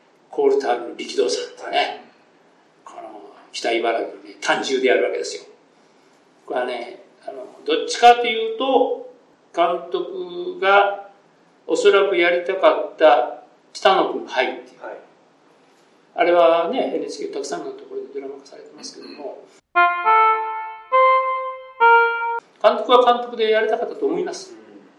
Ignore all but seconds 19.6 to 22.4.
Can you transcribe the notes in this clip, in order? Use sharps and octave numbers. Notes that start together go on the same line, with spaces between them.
F4
A4
C5
A#4